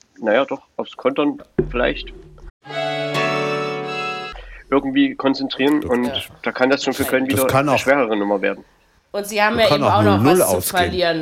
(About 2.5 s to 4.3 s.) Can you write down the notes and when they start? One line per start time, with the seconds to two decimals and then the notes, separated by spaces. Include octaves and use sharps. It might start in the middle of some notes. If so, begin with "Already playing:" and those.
2.67 D3 C#4 G#4 E5 F#5
3.14 F#3 A3 B3 D5 E6
3.86 G#4 E6